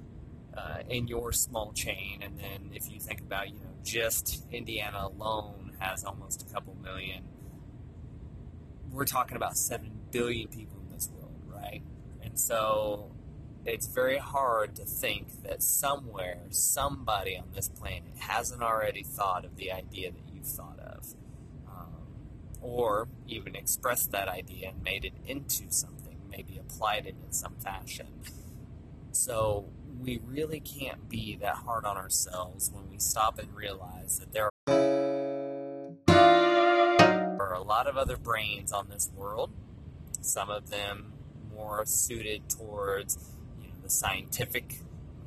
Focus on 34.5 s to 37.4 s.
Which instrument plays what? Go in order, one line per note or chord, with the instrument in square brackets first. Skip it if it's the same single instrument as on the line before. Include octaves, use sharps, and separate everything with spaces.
[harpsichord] C#3 E4
[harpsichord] D4 E4 F#5 [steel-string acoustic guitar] F4 [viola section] D5 D#5 F5
[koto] F#3 D#4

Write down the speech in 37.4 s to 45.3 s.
are a lot of other brains on this world, some of them more suited towards you know, the scientific